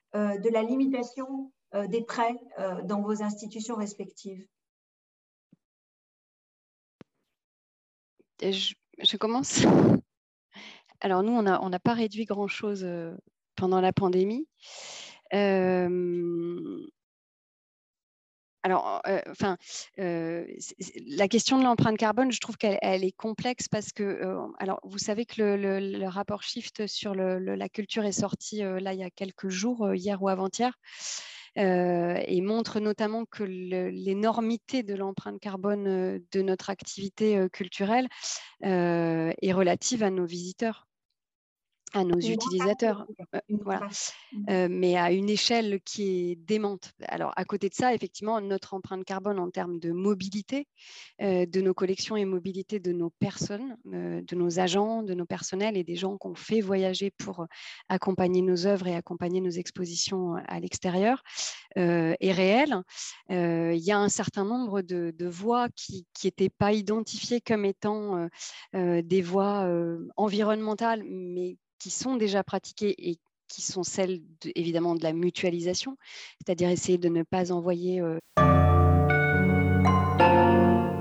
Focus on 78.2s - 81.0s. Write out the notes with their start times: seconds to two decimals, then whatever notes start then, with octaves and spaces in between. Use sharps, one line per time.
78.37 F2 D3 D#5 D6
79.10 F#5
79.33 F#2
79.85 F#5 C6
80.20 F#3 A#3 F4 C5 A5 A#5